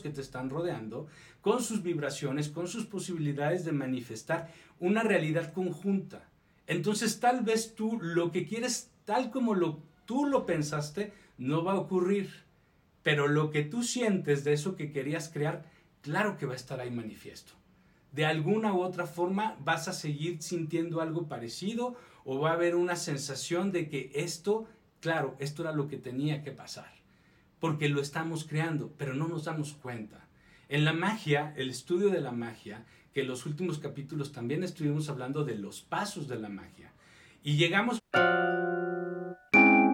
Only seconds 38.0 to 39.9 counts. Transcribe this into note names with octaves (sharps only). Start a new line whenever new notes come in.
F3 F#3 D5 F5 F#5
G#3 C4 C#4 E4 G5 D7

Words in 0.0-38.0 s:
que te están rodeando, con sus vibraciones, con sus posibilidades de manifestar una realidad conjunta. Entonces tal vez tú lo que quieres, tal como tú lo pensaste, no va a ocurrir. Pero lo que tú sientes de eso que querías crear, claro que va a estar ahí manifiesto de alguna u otra forma vas a seguir sintiendo algo parecido o va a haber una sensación de que esto, claro, esto era lo que tenía que pasar, porque lo estamos creando, pero no nos damos cuenta. En la magia, el estudio de la magia, que en los últimos capítulos también estuvimos hablando de los pasos de la magia, y llegamos